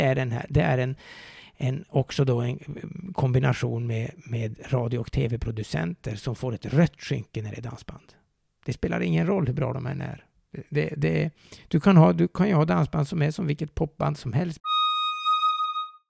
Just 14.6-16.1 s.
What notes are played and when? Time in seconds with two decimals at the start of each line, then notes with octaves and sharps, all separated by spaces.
14.64 D#6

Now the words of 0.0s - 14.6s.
är, den här, det är en, en, också då en kombination med, med radio och tv-producenter som får ett rött skynke när det är dansband. Det spelar ingen roll hur bra de än är. Det, det, du, kan ha, du kan ju ha dansband som är som vilket popband som helst,